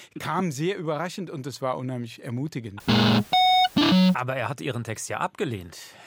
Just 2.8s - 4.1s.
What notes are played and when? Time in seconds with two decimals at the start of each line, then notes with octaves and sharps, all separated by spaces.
2.88 A#2 G#3
3.33 F#5
3.78 D4 E4
3.92 F#3